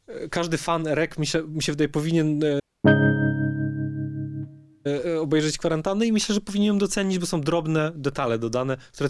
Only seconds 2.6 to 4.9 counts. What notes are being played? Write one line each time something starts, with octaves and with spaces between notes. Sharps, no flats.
G#2 C#3 D#4 G6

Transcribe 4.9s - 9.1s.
e, obejrzeć kwarantannę i myślę, że powinien ją docenić, bo są drobne detale dodane, które